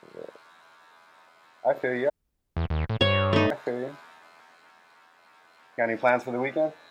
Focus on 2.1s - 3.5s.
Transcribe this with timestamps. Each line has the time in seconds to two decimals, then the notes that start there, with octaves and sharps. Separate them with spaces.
2.57 E2
2.70 D#2
2.89 A2
3.01 G2 C#5
3.33 A3 D#4